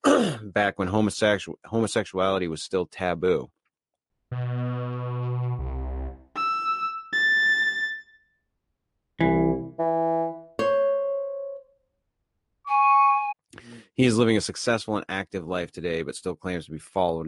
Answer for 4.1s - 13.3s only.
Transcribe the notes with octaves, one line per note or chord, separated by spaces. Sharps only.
B2
C2
E6
A6
C2 E3
E3
C5 C#5
G#5 C#6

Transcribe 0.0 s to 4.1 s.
back when homosexual homosexuality was still taboo.